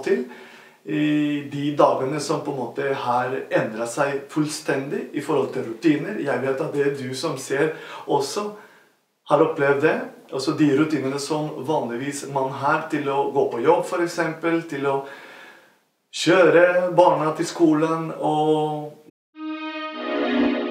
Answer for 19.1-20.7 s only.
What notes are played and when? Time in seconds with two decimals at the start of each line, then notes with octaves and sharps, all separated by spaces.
19.33 D#4 D#5
19.92 B3 C#4 D4 F4 G#4 D#5